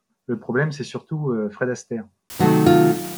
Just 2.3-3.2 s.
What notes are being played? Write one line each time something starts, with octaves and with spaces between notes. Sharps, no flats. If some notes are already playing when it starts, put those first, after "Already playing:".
C3 D#3 F#3 A3 F#4
F4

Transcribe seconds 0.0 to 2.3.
Le problème, c'est surtout euh, Fred Astaire.